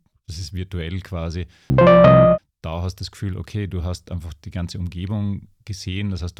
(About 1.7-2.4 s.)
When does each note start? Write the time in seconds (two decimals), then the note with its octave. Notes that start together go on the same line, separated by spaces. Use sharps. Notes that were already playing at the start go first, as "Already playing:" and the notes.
Already playing: C2
1.78 F3 C5
1.87 D5
2.04 C2 D#5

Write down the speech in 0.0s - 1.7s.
das ist virtuell quasi